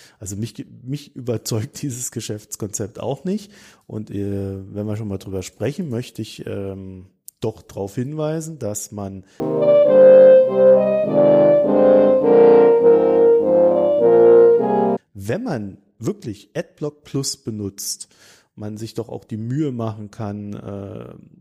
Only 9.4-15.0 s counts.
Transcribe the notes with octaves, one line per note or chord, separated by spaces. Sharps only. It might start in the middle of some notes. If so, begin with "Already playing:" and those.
Already playing: C3 D#3 A#3
D5
D3 G3 A#3 C5
C3 G3 C4 C5
D#5
F2 C3 D#3 G#3 D5
G2 D3 G#3 C4 C5
D3 F3 G#3 C4 A#4
G#2 F3 C4 A#4
G#2 F3 C4 C5
D5
A#2 F3 C4 A#4
C3 G3 A#3 G#4